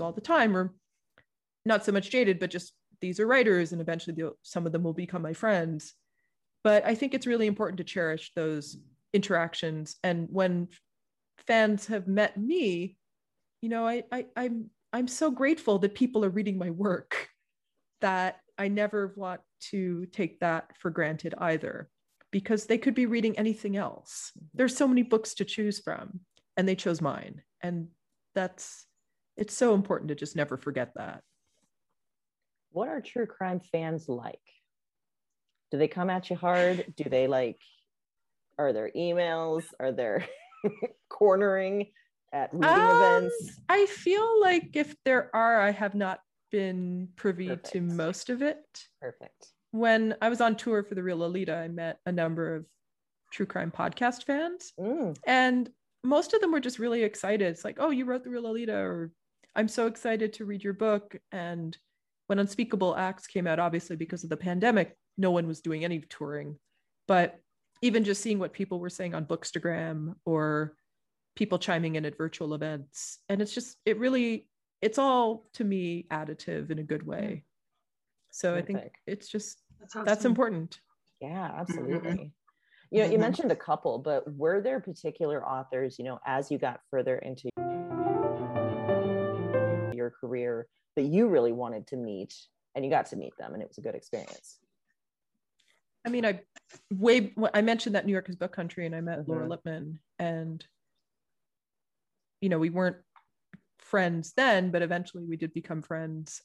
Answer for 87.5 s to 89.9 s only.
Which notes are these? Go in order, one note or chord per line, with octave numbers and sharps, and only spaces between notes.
C3 F4
F3
C3 E4
F4
C3 G4
A4
B2 D5
B2
A2 D5
A2
G3 D5
G3
A2
F3
A2 C5
F3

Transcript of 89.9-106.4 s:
your career that you really wanted to meet and you got to meet them and it was a good experience? I mean, I way I mentioned that New York is book country, and I met mm-hmm. Laura Lippman, and you know, we weren't friends then, but eventually we did become friends,